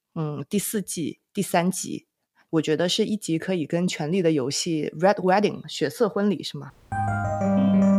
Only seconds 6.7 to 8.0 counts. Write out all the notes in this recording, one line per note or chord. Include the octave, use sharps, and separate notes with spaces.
G#2 G5
G#2 F5
G#2 D#5
G3 D5
C4
G3
D5